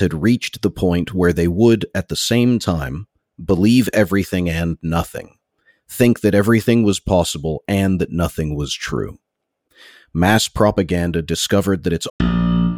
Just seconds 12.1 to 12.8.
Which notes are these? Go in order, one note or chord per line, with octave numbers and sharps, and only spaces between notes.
A#1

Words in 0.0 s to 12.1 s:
had reached the point where they would, at the same time, believe everything and nothing, think that everything was possible and that nothing was true. Mass propaganda discovered that its